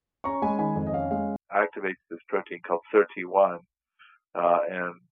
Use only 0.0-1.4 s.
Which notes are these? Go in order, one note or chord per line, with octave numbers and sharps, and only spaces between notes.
C#4 A#5 C#6
G#3 G#5 B5
D#3 G#5 B5
F2
D#5
C#4 F5
G#3 F5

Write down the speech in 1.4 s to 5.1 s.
activates this protein called SIRT1, uh, and